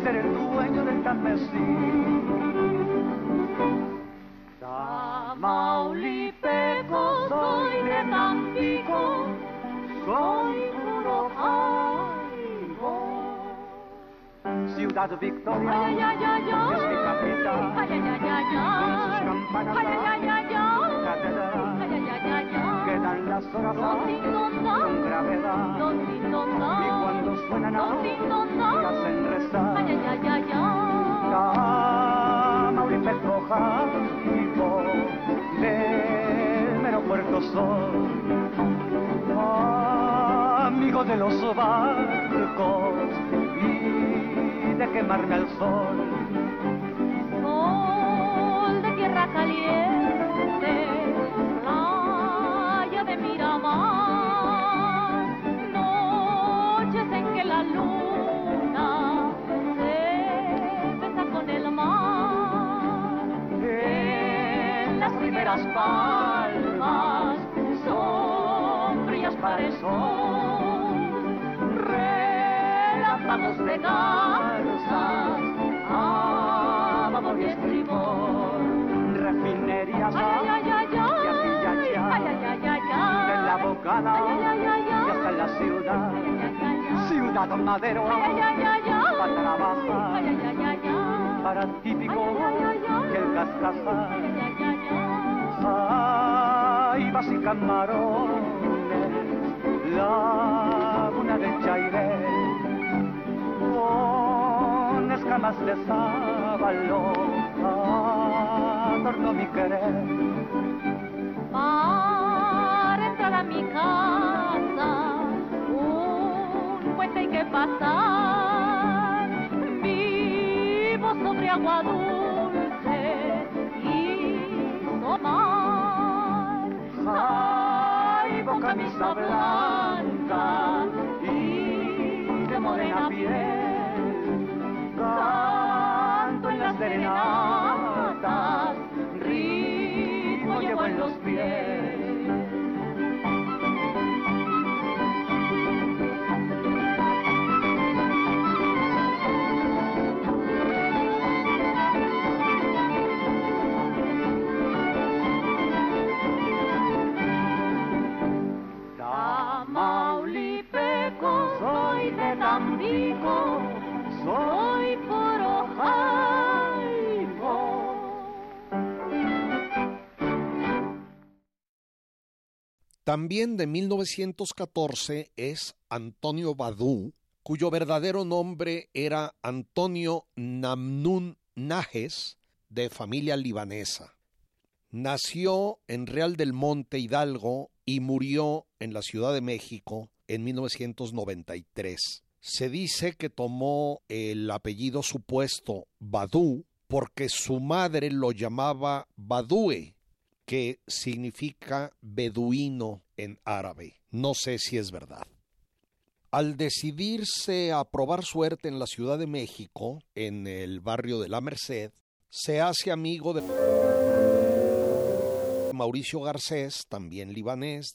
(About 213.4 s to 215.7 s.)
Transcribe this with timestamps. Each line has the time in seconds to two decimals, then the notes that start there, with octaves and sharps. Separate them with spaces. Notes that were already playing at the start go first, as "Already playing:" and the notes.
Already playing: F#2
213.49 C5
213.57 A3 D5
213.82 C4 C5
214.07 A2 C5
214.32 A#3
214.57 F#4
214.82 C2
215.07 G3
215.31 C4